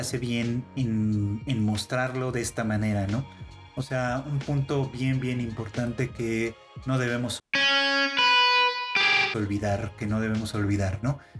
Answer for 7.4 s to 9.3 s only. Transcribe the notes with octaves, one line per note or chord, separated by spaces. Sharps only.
C#4
B4
G4 G#4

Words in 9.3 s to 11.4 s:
olvidar, que no debemos olvidar, ¿no?